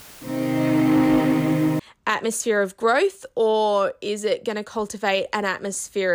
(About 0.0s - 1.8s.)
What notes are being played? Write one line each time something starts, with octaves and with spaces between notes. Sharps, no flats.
C3 D#3 C4 D#4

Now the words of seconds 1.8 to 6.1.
atmosphere of growth or is it going to cultivate an atmosphere